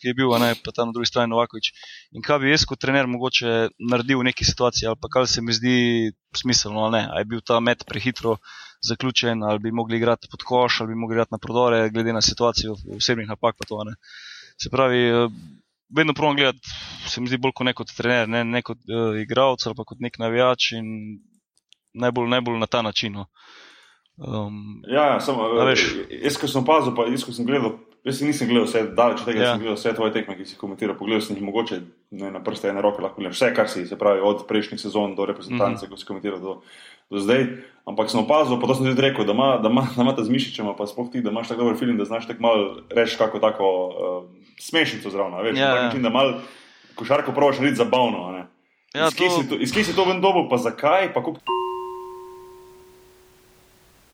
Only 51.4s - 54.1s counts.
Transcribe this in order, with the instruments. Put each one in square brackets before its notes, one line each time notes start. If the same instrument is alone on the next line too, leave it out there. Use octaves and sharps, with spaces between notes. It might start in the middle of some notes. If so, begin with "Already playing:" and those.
[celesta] F#4 A#5 C6 F7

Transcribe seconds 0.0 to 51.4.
ki je bil, ne pa tam na drugi strani Novakovič. In kaj bi jaz kot trener mogoče naredil v neki situaciji, ali pa kaj se mi zdi smiselno, ali ne. Ali je bil ta met prehitro zaključen, ali bi mogli igrati pod koš, ali bi mogli igrati na prodore, glede na situacijo osebnih napak, pa to ne. Se pravi, eh, vedno provam gledati, se mi zdi bolj kot neko trener, ne, ne kot uh, igralec ali pa kot nek navijač in najbolj, najbolj na ta način. No. Um, Ja, ja samo, A veš. jaz, ko sem opazil, pa jaz, ko sem gledal, jaz nisem gledal vse, daleč od tega, Ja. sem gledal vse tvoje tekme, ki si komentiral, pogledal sem jih mogoče ne, na prste ene roke, lahko gledam vse, kar si, se pravi, od prejšnjih sezon do reprezentance, mm -hmm. ko si komentiral do, do zdaj. Ampak sem opazil, pa to sem tudi rekel, da ima, da ima, da ima ta z mišičema, pa sploh ti, da imaš tako dober film, da znaš tako malo reči kako tako uh, smešnico zraven, a veš, Ja, na tak ja. način, da mal košarko probaš narediti zabavno, ne. Ja, iz kje to- to, iz kje si to ven dobil, pa zakaj, pa koliko